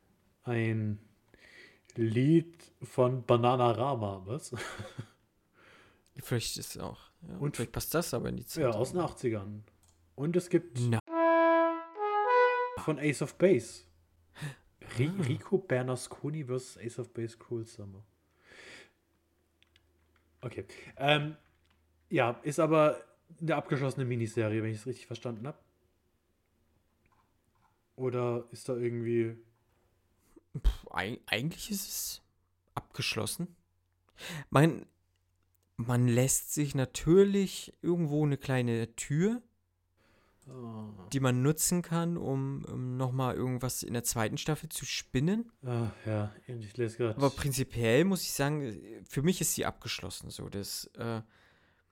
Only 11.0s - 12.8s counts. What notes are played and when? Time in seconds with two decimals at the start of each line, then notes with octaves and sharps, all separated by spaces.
11.10 E4
11.98 G#4
12.26 B4